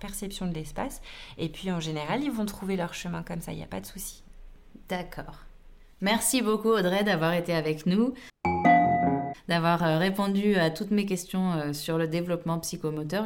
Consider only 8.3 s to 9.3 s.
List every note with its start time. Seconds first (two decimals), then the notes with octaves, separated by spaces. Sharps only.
8.45 F2 G#5
8.64 F3 B3 D4 F5
8.84 F1
9.03 F2 C#3